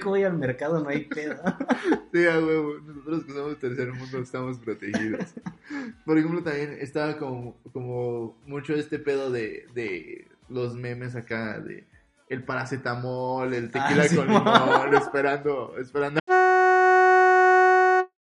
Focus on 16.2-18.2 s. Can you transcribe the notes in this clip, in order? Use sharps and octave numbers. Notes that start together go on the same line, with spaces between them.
F#4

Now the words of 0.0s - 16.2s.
que voy al mercado no hay pedo. Sí, a huevo. Nosotros que somos tercer mundo estamos protegidos. Por ejemplo, también estaba como, como mucho este pedo de, de los memes acá de el paracetamol, el tequila Ah, sí, con limón, esperando, esperando